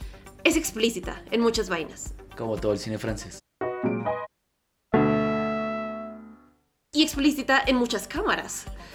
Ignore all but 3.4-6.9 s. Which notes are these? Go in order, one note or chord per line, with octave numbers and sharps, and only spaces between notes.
F#4 B4 D#5
A#2 F#3 G#3 D7
B4 D#5 G#5 C6
D2 B2 A3 E5